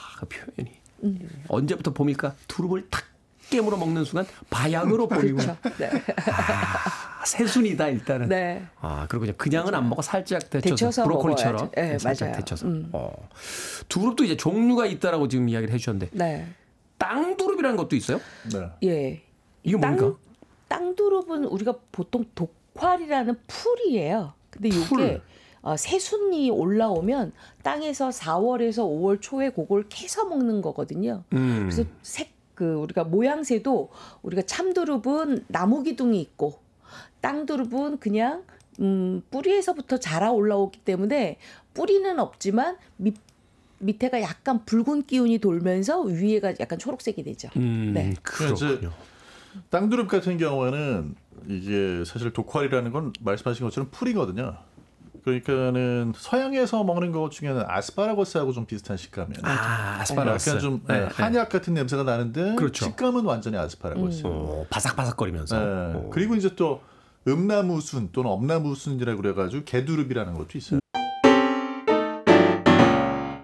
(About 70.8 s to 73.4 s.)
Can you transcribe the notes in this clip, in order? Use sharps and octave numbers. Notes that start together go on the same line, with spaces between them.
G5
C4 C#4 G4 A4
A3 D#4 A4
G2 F3 F#3 A3 D4 E4
G2 E3 F#3 D4
C#2 A#2 C#4